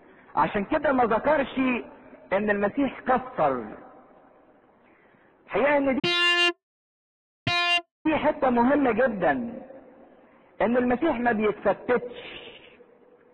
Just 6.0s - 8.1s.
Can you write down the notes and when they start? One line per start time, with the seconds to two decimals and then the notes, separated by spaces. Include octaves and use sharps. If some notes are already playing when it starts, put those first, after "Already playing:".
6.04 F4
7.48 F4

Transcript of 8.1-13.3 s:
دي حتة مهمة جدا إن المسيح ما بيتفتتش.